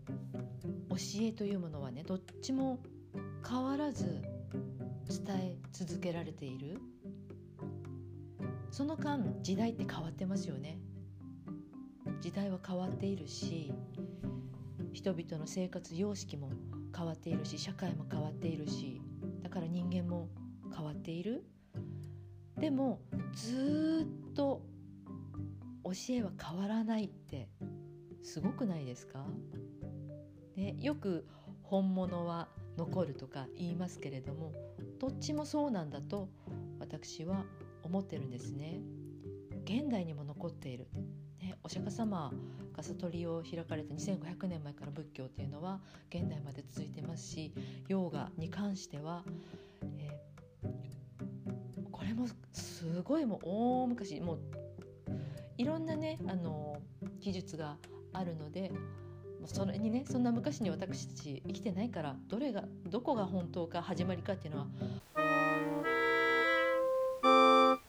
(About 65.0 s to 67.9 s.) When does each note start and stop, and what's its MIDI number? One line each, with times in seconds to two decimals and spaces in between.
65.17 65.83 51
65.17 65.83 62
65.17 65.61 75
65.84 66.44 48
65.84 66.44 60
65.84 66.87 64
65.84 66.44 70
66.45 67.16 72
67.24 67.73 60
67.24 67.70 65
67.24 67.70 69
67.24 67.72 86